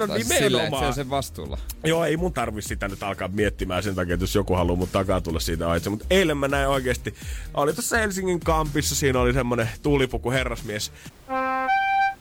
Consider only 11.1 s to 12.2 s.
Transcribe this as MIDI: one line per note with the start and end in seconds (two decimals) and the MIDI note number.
11.29 11.67 60
11.67 12.08 79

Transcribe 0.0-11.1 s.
No, no että nimenomaan. se on sen vastuulla. Joo, ei mun tarvi sitä nyt alkaa miettimään sen takia, että jos joku haluaa mut takaa tulla siitä aitse. Mutta eilen mä näin oikeasti, oli tuossa Helsingin kampissa, siinä oli semmonen tuulipuku herrasmies